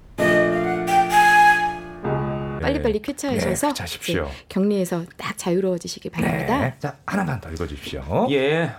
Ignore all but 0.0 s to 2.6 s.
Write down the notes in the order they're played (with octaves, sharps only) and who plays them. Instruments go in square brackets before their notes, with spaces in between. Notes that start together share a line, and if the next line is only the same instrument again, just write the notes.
[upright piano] A#2 F3 A3 D4 [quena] D#5
[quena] F5
F#5
G5
G#5
[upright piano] C#2 B2 G#3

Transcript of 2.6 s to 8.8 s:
빨리빨리 쾌차하셔서 네, 격리에서 딱 자유로워지시길 바랍니다. 네. 자, 하나만 더 읽어주십시오. 예,